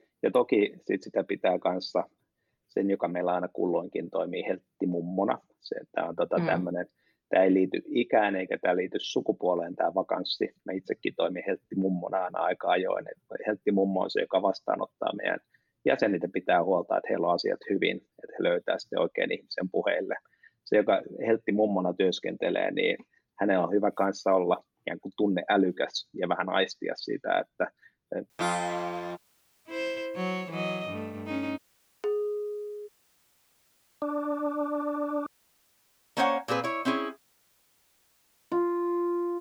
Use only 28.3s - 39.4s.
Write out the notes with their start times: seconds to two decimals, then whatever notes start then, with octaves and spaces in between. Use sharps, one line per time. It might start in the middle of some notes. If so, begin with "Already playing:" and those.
28.39 F2 F4
29.68 E4 C5
30.15 F#3 C#5
30.49 E3 F#3 D#5
30.87 G2 A3
31.26 C#4 D#4
32.04 G#4
34.02 D4
36.17 A#3 C#4 C5 C#5 E5 F#5
36.48 A#2 C4 G#4 B4
36.64 E4 C#5
36.85 C4 C#4 E4 G#4
38.52 F4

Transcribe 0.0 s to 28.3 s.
ja toki sit sitä pitää kanssa, sen joka meillä aina kulloinkin toimii helttimummona, se, että on tota, mm. tämmöinen, tämä ei liity ikään eikä tämä liity sukupuoleen tämä vakanssi. Mä itsekin toimin helttimummona aina aika ajoin. Helttimummo on se, joka vastaanottaa meidän jäsenitä pitää huolta, että heillä on asiat hyvin, että he löytää sitten oikein ihmisen puheille. Se, joka heltti mummona työskentelee, niin hänellä on hyvä kanssa olla ikään kuin tunne älykäs ja vähän aistia siitä, että